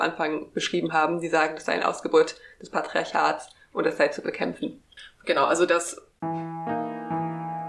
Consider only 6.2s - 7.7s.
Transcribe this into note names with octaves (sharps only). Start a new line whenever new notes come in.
E3
A#3 D#4
E3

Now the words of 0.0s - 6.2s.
am Anfang beschrieben haben. Die sagen, das sei ein Ausgeburt des Patriarchats und das sei zu bekämpfen. Genau, also das,